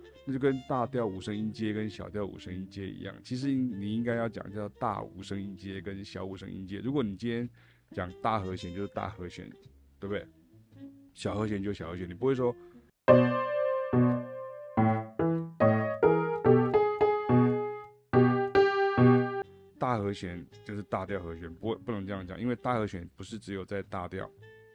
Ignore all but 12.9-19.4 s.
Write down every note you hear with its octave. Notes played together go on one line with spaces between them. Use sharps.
B2 C5 D5
B2
A2
E3
A2 C#5 D#5
E3 G#4 A#4
B2 G4 A4
G#4
G#4
B2
B2 G4
G4
B2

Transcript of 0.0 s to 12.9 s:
那就跟大调五声音阶跟小调五声音阶一样，其实你应该要讲叫大五声音阶跟小五声音阶，如果你今天讲大和弦就是大和弦，对不对？小和弦就小和弦，你不会说